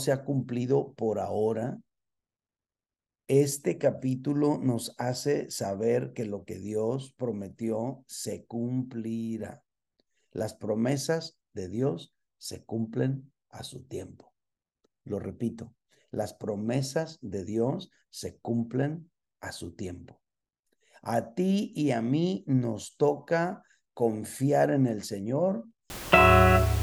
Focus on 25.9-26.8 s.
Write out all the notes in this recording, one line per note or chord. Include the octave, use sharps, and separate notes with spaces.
D2 G#2 F#3 E5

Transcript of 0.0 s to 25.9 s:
se ha cumplido por ahora. Este capítulo nos hace saber que lo que Dios prometió se cumplirá. Las promesas de Dios se cumplen a su tiempo. Lo repito, las promesas de Dios se cumplen a su tiempo. A ti y a mí nos toca confiar en el Señor,